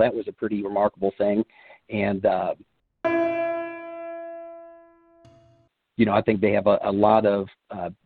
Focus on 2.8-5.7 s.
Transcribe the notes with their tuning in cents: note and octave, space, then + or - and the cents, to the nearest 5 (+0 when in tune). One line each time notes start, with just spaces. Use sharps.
E4 +30